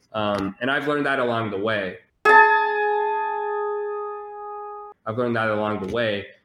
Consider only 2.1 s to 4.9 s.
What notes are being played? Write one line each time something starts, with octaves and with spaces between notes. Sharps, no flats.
G#4 A5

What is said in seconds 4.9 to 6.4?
I've learned that along the way.